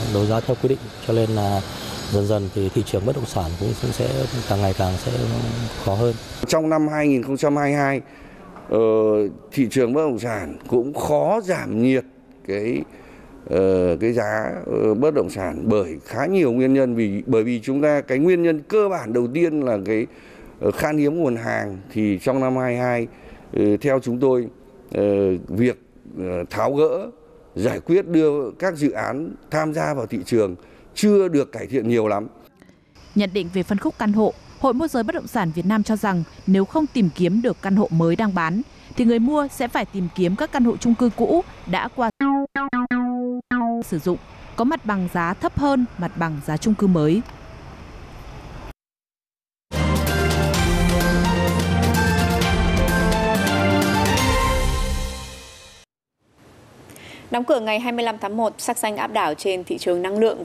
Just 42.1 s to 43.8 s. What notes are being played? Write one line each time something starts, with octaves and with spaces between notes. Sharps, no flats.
C#4
C#4
B3
B3
B3
A#3